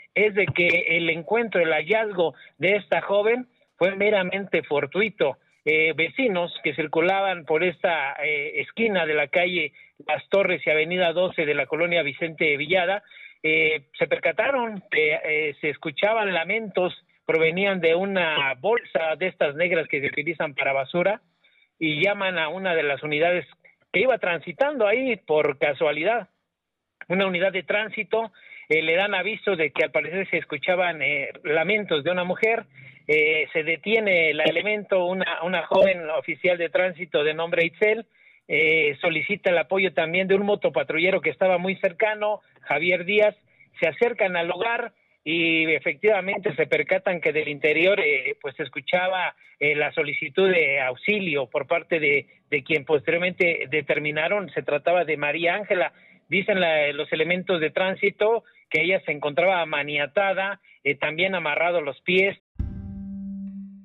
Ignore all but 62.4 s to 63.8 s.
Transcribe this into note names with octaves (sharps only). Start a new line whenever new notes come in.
G3